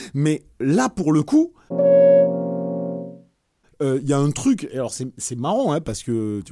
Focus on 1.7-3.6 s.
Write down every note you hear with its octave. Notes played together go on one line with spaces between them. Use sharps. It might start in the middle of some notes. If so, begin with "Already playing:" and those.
Already playing: C3 F3 A#3 C#4
C#5